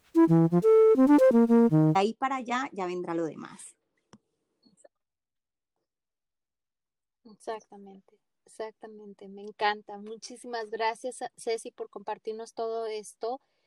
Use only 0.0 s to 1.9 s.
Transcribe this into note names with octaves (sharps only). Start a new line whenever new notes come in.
E4
E3
F3
A4
C4
D4
C5
A#3
A#3
D#3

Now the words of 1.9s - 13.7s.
ahí para allá ya vendrá lo demás. Exactamente. Exactamente, me encanta. Muchísimas gracias, Ceci, por compartirnos todo esto.